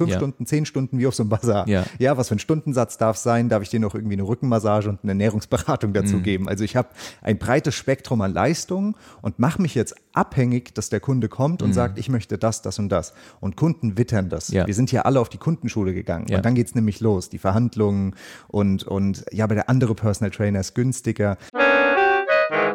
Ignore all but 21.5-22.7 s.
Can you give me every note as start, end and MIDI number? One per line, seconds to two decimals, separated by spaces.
21.55 21.94 58
21.55 21.94 59
21.55 21.94 61
21.55 21.94 62
21.95 22.18 61
21.95 22.18 66
21.95 22.18 67
22.28 22.43 71
22.28 22.43 73
22.28 22.43 75
22.51 22.68 44
22.51 22.68 51
22.51 22.68 52
22.51 22.68 56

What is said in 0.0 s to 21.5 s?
Fünf Ja. Stunden, zehn Stunden, wie auf so einem Bazar. Ja. ja, was für ein Stundensatz darf es sein? Darf ich dir noch irgendwie eine Rückenmassage und eine Ernährungsberatung dazu Mhm. geben? Also ich habe ein breites Spektrum an Leistungen und mache mich jetzt abhängig, dass der Kunde kommt und sagt, ich möchte das, das und das. Und Kunden wittern das. Mhm. Ja. Wir sind hier alle auf die Kundenschule gegangen. Und dann geht's nämlich los, die Verhandlungen und, und ja, aber der andere Personal Trainer ist günstiger.